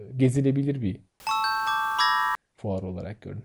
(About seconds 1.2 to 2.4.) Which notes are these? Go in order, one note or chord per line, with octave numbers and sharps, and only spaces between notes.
A5 C#6 E6
G6
A5 D6 G6
B5 D6 E6 G#6 A#6